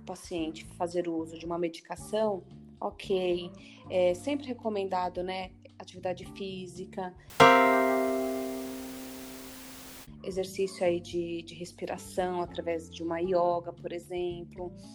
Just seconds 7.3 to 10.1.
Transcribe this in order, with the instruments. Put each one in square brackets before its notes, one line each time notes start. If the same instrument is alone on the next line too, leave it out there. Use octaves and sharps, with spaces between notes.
[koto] C4 G4 [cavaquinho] A#4 E5 F5